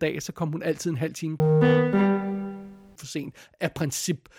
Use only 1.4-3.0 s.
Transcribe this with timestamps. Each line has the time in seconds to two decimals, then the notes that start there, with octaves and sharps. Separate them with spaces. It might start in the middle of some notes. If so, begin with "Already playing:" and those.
Already playing: D#3
1.62 B3
1.93 G3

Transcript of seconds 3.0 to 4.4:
for sent af princip,